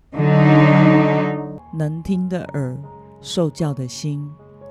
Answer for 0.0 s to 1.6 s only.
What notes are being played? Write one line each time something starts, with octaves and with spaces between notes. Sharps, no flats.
D3 F#3 D#4